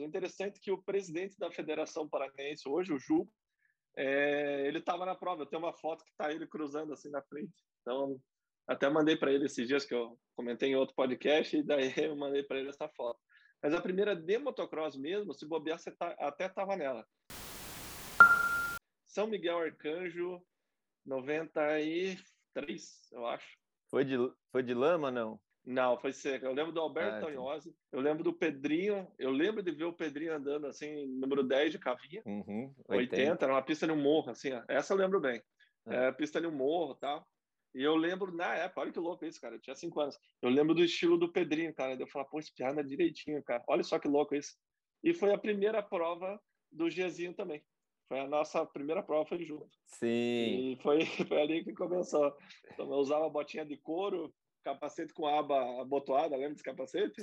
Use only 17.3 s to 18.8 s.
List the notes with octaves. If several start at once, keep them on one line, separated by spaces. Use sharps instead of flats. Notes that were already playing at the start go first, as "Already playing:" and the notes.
F6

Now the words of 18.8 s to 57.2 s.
São Miguel Arcanjo, 93, eu acho. Foi de, foi de lama, não? Não, foi seca. Eu lembro do Alberto ah, eu lembro do Pedrinho, eu lembro de ver o Pedrinho andando assim, número 10 de cavinha, uhum, 80. 80. era uma pista de um morro, assim, ó. essa eu lembro bem. É. É, pista de um morro tal. E eu lembro, na época, olha que louco isso, cara, eu tinha 5 anos. Eu lembro do estilo do Pedrinho, cara. Eu falava, pô, esse piada direitinho, cara. Olha só que louco isso. E foi a primeira prova do Giazinho também. Foi a nossa primeira prova, foi junto. Sim. E foi, foi ali que começou. Então, eu usava botinha de couro, capacete com aba abotoada, lembra desse capacete?